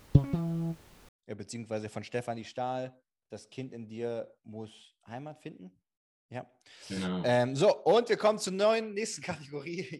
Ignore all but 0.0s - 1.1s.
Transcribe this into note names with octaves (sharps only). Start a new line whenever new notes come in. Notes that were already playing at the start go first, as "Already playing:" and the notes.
C3
C#4
E3